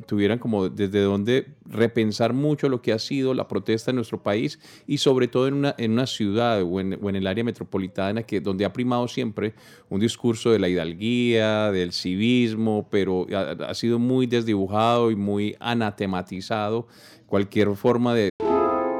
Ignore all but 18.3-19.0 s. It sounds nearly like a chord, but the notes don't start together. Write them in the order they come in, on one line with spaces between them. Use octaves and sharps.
A4 E4 G#4 F4 C4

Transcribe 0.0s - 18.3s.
tuvieran como desde donde repensar mucho lo que ha sido la protesta en nuestro país y sobre todo en una, en una ciudad o en, el área metropolitana que, donde ha primado siempre un discurso de la hidalguía, del civismo, pero ha sido muy desdibujado y muy anatematizado cualquier forma de,